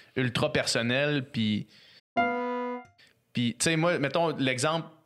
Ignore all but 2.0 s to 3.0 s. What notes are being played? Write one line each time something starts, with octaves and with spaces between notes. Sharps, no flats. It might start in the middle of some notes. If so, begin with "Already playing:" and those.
B3 F5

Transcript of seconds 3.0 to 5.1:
Puis, tu sais, moi, mettons, l'exemple